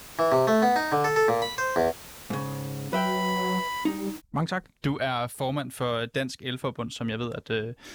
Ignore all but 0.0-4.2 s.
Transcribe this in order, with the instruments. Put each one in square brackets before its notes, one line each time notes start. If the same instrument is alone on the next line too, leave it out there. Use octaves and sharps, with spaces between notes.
[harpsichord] E3
C3
A3
B3
D#4
D3
A4
A4
A#2
B5
C5
E2
[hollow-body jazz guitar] G#2 C#3
[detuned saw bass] F#3 [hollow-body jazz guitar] B4 E5 G5 [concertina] B5
[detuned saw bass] G3 [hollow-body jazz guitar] D#4